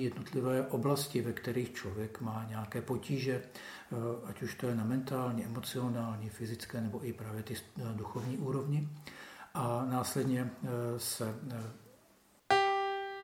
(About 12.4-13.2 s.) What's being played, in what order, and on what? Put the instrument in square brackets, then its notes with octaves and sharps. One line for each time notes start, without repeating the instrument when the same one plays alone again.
[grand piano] G4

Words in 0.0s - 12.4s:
jednotlivé oblasti, ve kterých člověk má nějaké potíže, eh, ať už to je na mentální, emocionální, fyzické nebo i právě ty duchovní úrovni. A následně se